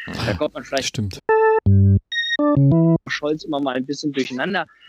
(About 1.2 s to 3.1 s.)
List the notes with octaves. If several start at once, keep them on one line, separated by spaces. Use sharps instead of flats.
A4
G2
A#6
D4
C#3
E3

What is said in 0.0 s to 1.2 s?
Da kommt man vielleicht Stimmt.